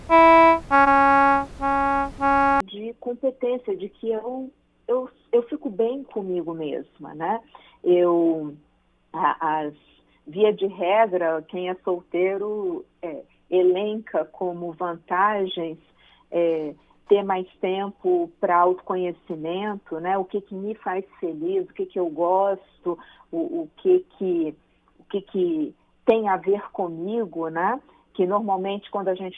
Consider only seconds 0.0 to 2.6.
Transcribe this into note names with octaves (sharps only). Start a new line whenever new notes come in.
E4
C#4
C#4
C#4
C#4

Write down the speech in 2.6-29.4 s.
de competência, de que eu, eu, eu fico bem comigo mesma, né? Eu, a, as, via de regra, quem é solteiro é, elenca como vantagens é, ter mais tempo para autoconhecimento, né? O que que me faz feliz, o que que eu gosto, o, o que que o que que tem a ver comigo, né? Que normalmente quando a gente